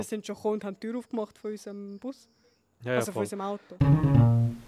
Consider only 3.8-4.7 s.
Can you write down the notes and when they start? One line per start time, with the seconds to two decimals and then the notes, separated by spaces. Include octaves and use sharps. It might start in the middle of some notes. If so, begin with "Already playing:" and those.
3.81 C#3
3.92 D#3
4.03 C#3
4.14 A#2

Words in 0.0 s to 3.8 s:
die sind schon gekommen und haben die Tür aufgemacht von unserem Bus. Ja, ja, also von voll. unserem Auto.